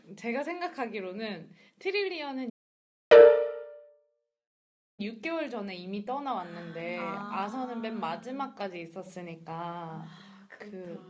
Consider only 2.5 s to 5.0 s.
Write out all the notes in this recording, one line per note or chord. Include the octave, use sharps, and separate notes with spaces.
A4 A#4 D5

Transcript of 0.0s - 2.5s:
제가 생각하기로는 트릴리언은